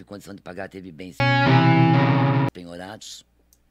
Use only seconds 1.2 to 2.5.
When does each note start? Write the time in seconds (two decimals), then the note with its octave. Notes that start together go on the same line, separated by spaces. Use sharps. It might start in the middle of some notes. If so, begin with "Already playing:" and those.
Already playing: B2 C#4
1.46 C3 E3
1.93 C#3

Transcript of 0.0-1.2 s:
condição de pagar, teve bens